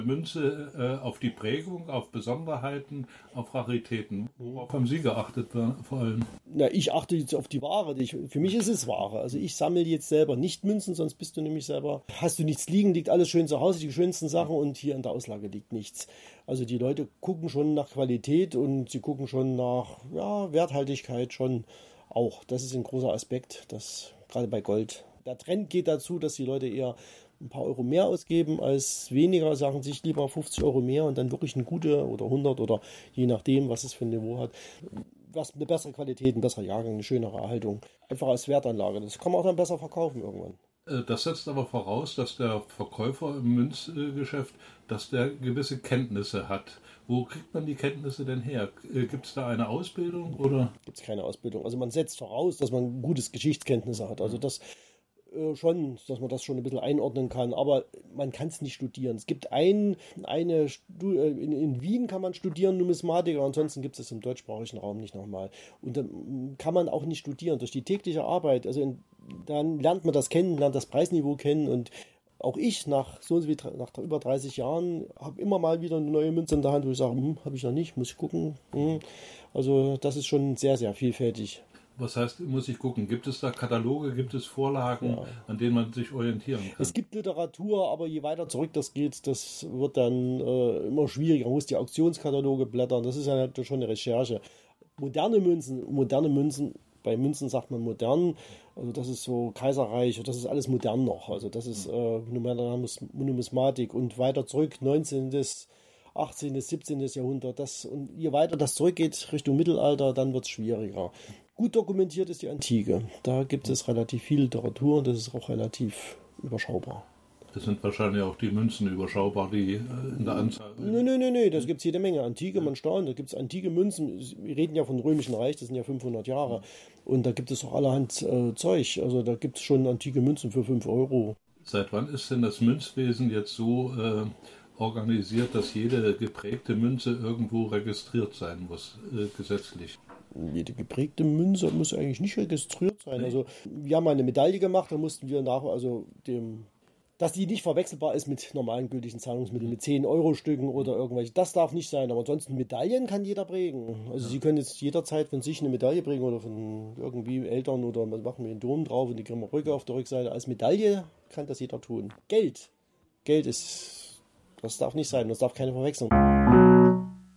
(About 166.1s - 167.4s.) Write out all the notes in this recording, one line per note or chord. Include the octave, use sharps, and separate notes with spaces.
C#2
B2 F#3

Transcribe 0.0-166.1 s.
Münze äh, auf die Prägung, auf Besonderheiten, auf Raritäten. Worauf haben Sie geachtet vor allem? Na, ich achte jetzt auf die Ware, die ich für mich ist es Ware. Also ich sammle jetzt selber nicht Münzen, sonst bist du nämlich selber, hast du nichts liegen, liegt alles schön zu Hause, die schönsten Sachen und hier in der Auslage liegt nichts. Also die Leute gucken schon nach Qualität und sie gucken schon nach ja, Werthaltigkeit schon auch. Das ist ein großer Aspekt, das gerade bei Gold. Der Trend geht dazu, dass die Leute eher ein paar Euro mehr ausgeben als weniger, sagen sich lieber 50 Euro mehr und dann wirklich eine gute oder 100 oder je nachdem, was es für ein Niveau hat was eine bessere Qualität, ein besserer Jahrgang, eine schönere Erhaltung. Einfach als Wertanlage. Das kann man auch dann besser verkaufen irgendwann. Äh, das setzt aber voraus, dass der Verkäufer im Münzgeschäft, dass der gewisse Kenntnisse hat. Wo kriegt man die Kenntnisse denn her? Äh, Gibt es da eine Ausbildung oder? Gibt es keine Ausbildung. Also man setzt voraus, dass man gutes Geschichtskenntnisse hat. Also das äh, schon, dass man das schon ein bisschen einordnen kann, aber man kann es nicht studieren. Es gibt ein, eine, in, in Wien kann man studieren Numismatik, ansonsten gibt es im deutschsprachigen Raum nicht nochmal. Und dann kann man auch nicht studieren durch die tägliche Arbeit. Also in, dann lernt man das kennen, lernt das Preisniveau kennen und auch ich nach so wie nach über 30 Jahren habe immer mal wieder eine neue Münze in der Hand, wo ich sage, hm, habe ich noch nicht, muss ich gucken. Hm. Also das ist schon sehr, sehr vielfältig. Was heißt, muss ich gucken? Gibt es da Kataloge, gibt es Vorlagen, ja. an denen man sich orientieren kann? Es gibt Literatur, aber je weiter zurück das geht, das wird dann äh, immer schwieriger. Man muss die Auktionskataloge blättern. Das ist ja schon eine Recherche. Moderne Münzen, moderne Münzen bei Münzen sagt man modern, also das ist so Kaiserreich, das ist alles modern noch. Also das ist äh, Numismatik und weiter zurück 19. 18., 17. Jahrhundert. Das, und je weiter das zurückgeht Richtung Mittelalter, dann wird es schwieriger. Gut dokumentiert ist die Antike. Da gibt es relativ viel Literatur und das ist auch relativ überschaubar. Das sind wahrscheinlich auch die Münzen überschaubar, die äh, in der Anzahl. Nö, nö, nö, nö, das gibt es jede Menge. Antike, man staunt, da gibt es antike Münzen. Wir reden ja vom Römischen Reich, das sind ja 500 Jahre. Und da gibt es auch allerhand äh, Zeug. Also da gibt es schon antike Münzen für 5 Euro. Seit wann ist denn das Münzwesen jetzt so äh, organisiert, dass jede geprägte Münze irgendwo registriert sein muss, äh, gesetzlich? Jede geprägte Münze muss eigentlich nicht registriert sein. Nee. Also wir haben eine Medaille gemacht, da mussten wir nach, also dem dass die nicht verwechselbar ist mit normalen gültigen Zahlungsmitteln, mit 10-Euro-Stücken oder irgendwelche. Das darf nicht sein, aber ansonsten Medaillen kann jeder prägen. Also ja. Sie können jetzt jederzeit von sich eine Medaille prägen oder von irgendwie Eltern oder was machen wir einen Dom drauf und die wir Brücke auf der Rückseite. Als Medaille kann das jeder tun. Geld. Geld ist das darf nicht sein. Das darf keine Verwechslung